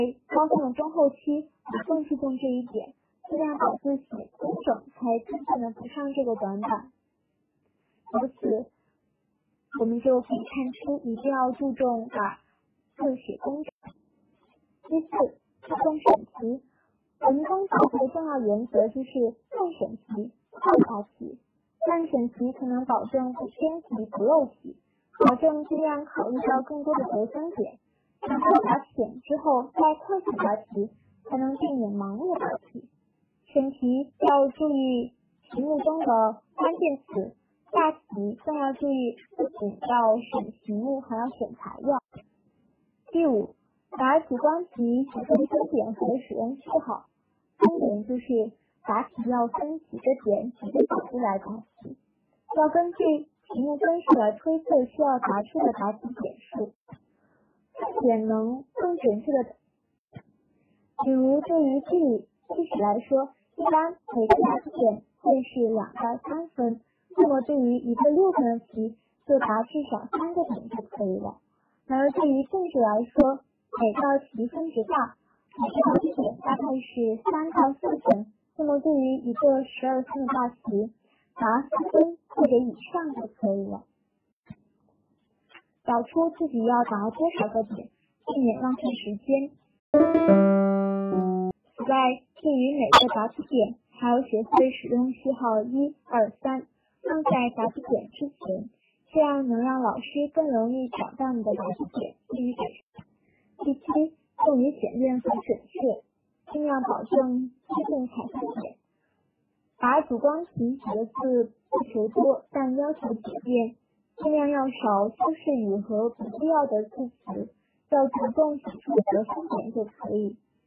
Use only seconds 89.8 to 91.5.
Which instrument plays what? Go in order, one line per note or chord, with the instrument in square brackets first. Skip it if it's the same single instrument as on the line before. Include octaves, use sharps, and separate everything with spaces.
[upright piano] D4
E4
E4
G3
F#3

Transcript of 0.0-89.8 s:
高中的中后期，我更注重这一点，尽量把字写工整，才真正的补上这个短板。由此，我们就可以看出，一定要注重把字写工整。第四，注重审题。文中考题的重要原则就是重审题、快答题。慢审题可能保证不偏题、不漏题，保证尽量考虑到更多的得分点。然后答浅之后再快速答题，才能避免盲目答题。审题要注意题目中的关键词，大题更要注意不仅要选题目，还要选材料。第五。答主观题写出分点和使用序号。分点就是答题要分几个点、几个角度来答题，要根据题目分数来推测需要答出的答题点数。分点能更准确的，比如对于地理、历史来说，一般每个答题点会是两到三分，那么对于一个六分的题，就答至少三个点就可以了。然而对于政治来说，每道题分值大，每个答题点大概是三到四分。那么对于一个十二分的大题，答四分或者以上就可以了。找出自己要答多少个点，避免浪费时间。